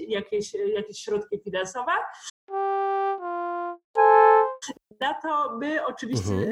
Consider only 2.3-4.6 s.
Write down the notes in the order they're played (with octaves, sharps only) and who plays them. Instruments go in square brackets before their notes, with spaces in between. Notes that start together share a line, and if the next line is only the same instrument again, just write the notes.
[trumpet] G4
F4
[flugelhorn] A4 [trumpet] C5 [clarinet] G#5